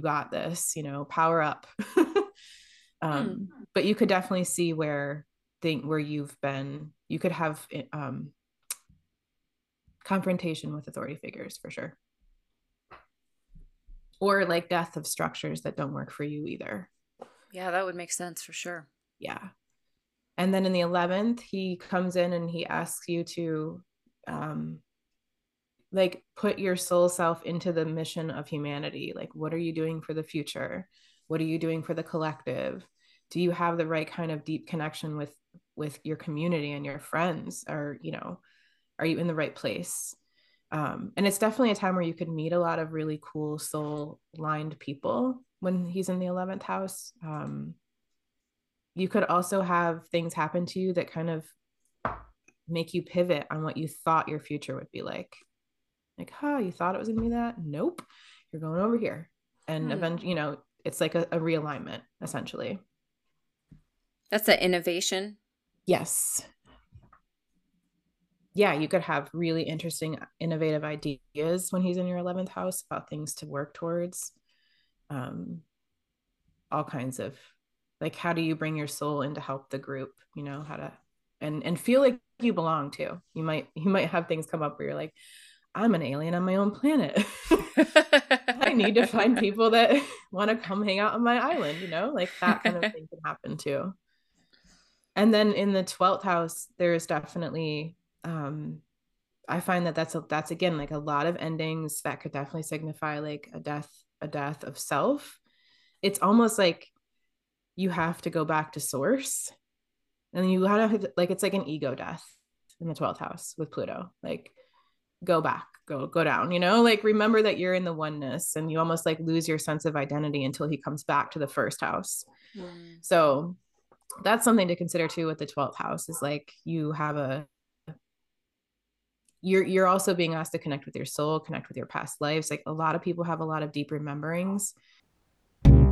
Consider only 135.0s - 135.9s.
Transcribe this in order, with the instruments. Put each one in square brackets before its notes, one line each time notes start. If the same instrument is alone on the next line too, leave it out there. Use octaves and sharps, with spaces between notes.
[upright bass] C2 [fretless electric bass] A#2 C#3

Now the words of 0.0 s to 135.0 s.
got this you know power up um mm. but you could definitely see where think where you've been. You could have um confrontation with authority figures for sure. Or like death of structures that don't work for you either. Yeah that would make sense for sure. Yeah. And then in the 11th he comes in and he asks you to um like put your soul self into the mission of humanity. Like what are you doing for the future what are you doing for the collective? Do you have the right kind of deep connection with with your community and your friends? Or you know are you in the right place? Um, and it's definitely a time where you could meet a lot of really cool soul lined people when he's in the 11th house. Um, you could also have things happen to you that kind of make you pivot on what you thought your future would be like. Like huh you thought it was gonna be that? Nope. You're going over here. And hmm. eventually you know it's like a, a realignment essentially that's an innovation yes yeah, you could have really interesting, innovative ideas when he's in your 11th house about things to work towards. Um, all kinds of like, how do you bring your soul in to help the group? You know, how to, and, and feel like you belong to. You might, you might have things come up where you're like, I'm an alien on my own planet. I need to find people that want to come hang out on my island, you know, like that kind of thing can happen too. And then in the 12th house, there's definitely um i find that that's a, that's again like a lot of endings that could definitely signify like a death a death of self it's almost like you have to go back to source and you gotta like it's like an ego death in the 12th house with pluto like go back go go down you know like remember that you're in the oneness and you almost like lose your sense of identity until he comes back to the first house. Mm. so that's something to consider too with the 12th house is like you have a you're you're also being asked to connect with your soul connect with your past lives. Like a lot of people have a lot of deep rememberings